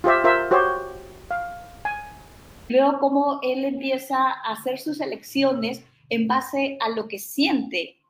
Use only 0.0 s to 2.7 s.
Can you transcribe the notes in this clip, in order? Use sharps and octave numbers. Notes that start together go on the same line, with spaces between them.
F4 G4 C5 E5
F4 A#4 C5 E5
F#4 G4 C5 C#5
F5
G#5